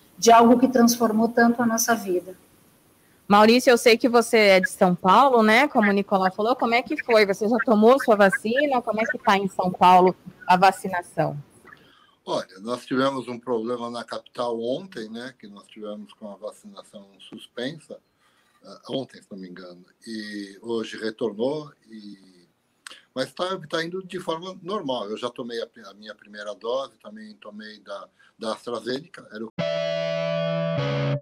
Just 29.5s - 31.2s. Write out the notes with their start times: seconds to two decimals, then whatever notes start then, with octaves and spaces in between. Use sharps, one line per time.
29.59 E3 D5 E5
30.78 C#3 B4